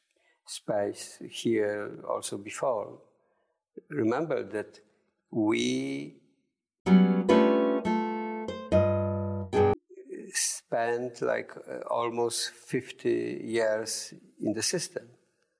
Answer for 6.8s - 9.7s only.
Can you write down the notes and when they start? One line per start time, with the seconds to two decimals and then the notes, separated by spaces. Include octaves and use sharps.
6.86 F#3 G3 B3 C#4
7.29 A3 C#4 D4 F4 G4 B4
7.85 A3 F4
8.48 C5
8.72 G2 F4 D#5
9.53 G2 B2 D#3 D4 G#4 G5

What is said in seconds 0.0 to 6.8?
space here also before. Remember that we